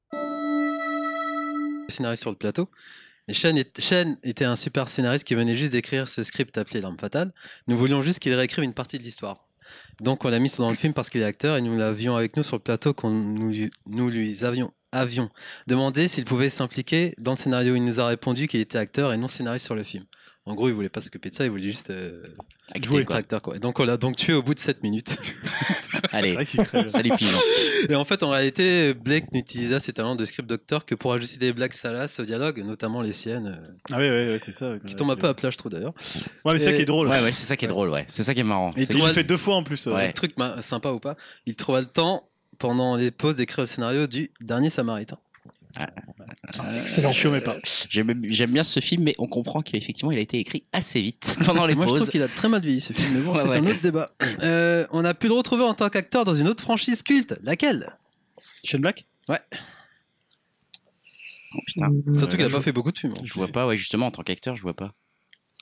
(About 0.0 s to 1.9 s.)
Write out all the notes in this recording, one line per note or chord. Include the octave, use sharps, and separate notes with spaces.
D4 E5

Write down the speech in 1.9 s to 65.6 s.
scénariste sur le plateau. Est- Shane était un super scénariste qui venait juste d'écrire ce script appelé L'arme fatale. Nous voulions juste qu'il réécrive une partie de l'histoire. Donc on l'a mis dans le film parce qu'il est acteur et nous l'avions avec nous sur le plateau quand nous, lui- nous lui avions, avions demandé s'il pouvait s'impliquer dans le scénario. Il nous a répondu qu'il était acteur et non scénariste sur le film. En gros, il voulait pas s'occuper de ça, il voulait juste euh, jouer quoi. acteur. Quoi. Et donc on l'a donc tué au bout de 7 minutes. Allez, salut Pigeon. Et en fait, en réalité, Blake n'utilisa ses talents de script doctor que pour ajouter des blagues salaces au dialogue, notamment les siennes, euh, Ah ouais, ouais, ouais, c'est ça. qui tombent un peu à plat, je trouve d'ailleurs. Ouais, mais c'est ça qui est drôle. Ouais, ouais, c'est ça qui est drôle, ouais. C'est ça qui est marrant. Et il le fait deux fois en plus. euh. Ouais. Le truc sympa ou pas, il trouva le temps pendant les pauses d'écrire le scénario du Dernier Samaritain. Excellent. Je mais pas. J'aime bien ce film, mais on comprend qu'effectivement, il a été écrit assez vite pendant les Moi, je trouve qu'il a très mal vieilli ce film, mais bon, Ouais, c'est ouais. un autre débat. Euh, on a pu le retrouver en tant qu'acteur dans une autre franchise culte. Laquelle? Shane Black? Oh, putain. Surtout qu'il a je- pas fait beaucoup de films. Je vois pas, ouais, justement, en tant qu'acteur, je vois pas.